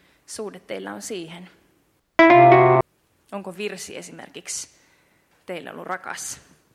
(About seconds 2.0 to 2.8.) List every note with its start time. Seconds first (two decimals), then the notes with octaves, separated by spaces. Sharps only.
2.19 E4
2.29 C3 F4
2.52 F#4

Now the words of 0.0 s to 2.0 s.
suhde teillä on siihen?